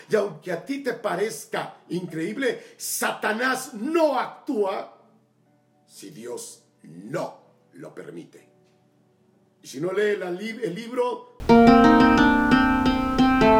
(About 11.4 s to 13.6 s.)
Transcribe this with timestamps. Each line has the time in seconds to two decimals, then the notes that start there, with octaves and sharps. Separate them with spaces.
11.49 A#3
11.67 C4
11.84 D#4
12.00 C4
12.17 D4
12.51 C4
12.86 C4
13.18 C4
13.41 A3